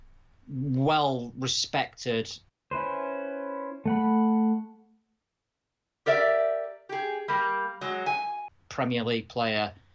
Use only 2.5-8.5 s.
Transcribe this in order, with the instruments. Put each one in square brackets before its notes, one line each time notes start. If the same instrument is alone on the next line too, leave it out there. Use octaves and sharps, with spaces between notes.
[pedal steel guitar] C#4 E4 B4 C5
A3 F#5 B5
[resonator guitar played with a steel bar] G4 A#4 D5 E5
G4 G#4
G3 A#3
F#3 G#3
G#5